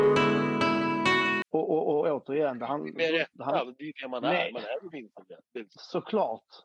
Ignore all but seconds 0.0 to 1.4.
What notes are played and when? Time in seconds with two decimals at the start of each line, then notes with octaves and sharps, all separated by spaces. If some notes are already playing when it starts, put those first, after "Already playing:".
Already playing: D3 G#3 B3 F#4
0.16 E4
0.61 E4
1.05 F#4